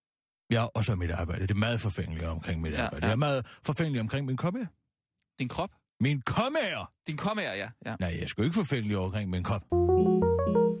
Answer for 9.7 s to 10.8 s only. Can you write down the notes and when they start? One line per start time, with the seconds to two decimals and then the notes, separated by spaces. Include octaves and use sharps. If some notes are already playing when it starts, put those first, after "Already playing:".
9.72 F2 F4
9.89 F#4
9.97 F3 G#3
10.06 F#4
10.22 F2 A#4
10.39 C#5
10.47 F3 G#3
10.55 A#4